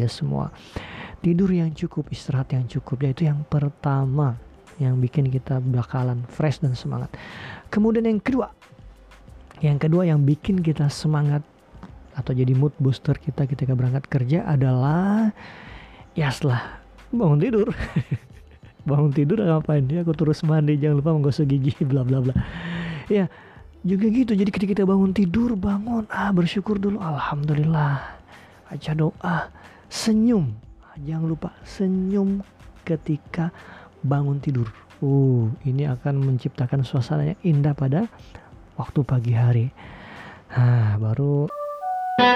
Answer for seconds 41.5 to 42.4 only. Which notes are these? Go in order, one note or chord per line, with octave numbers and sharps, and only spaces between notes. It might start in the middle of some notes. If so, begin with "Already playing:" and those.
Already playing: D5
F#5
B3